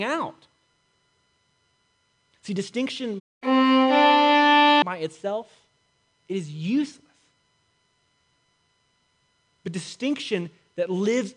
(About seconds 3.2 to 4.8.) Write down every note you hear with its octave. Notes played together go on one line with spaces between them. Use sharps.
C4
D4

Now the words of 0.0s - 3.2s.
out. See, distinction